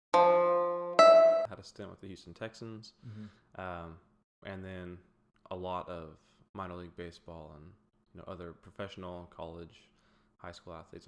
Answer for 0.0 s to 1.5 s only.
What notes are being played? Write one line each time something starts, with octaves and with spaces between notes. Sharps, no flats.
F3
E5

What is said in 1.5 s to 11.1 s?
had a stint with the Houston Texans, Mm-hmm. um, and then a lot of minor league baseball and you know other professional, college, high school athletes